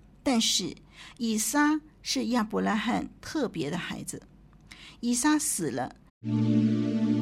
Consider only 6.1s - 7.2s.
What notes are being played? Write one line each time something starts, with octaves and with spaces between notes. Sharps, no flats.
A#2 A3 D4